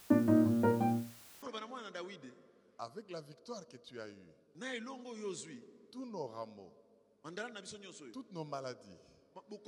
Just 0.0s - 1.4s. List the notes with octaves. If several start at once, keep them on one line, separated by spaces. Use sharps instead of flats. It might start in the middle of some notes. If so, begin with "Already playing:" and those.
A#2 D4
A#2 D#4
A#2
A#2 A#4
A#2 G5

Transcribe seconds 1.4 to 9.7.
dawidi. avec la victoire que tu as eue, tous nos rameaux, toutes nos maladies,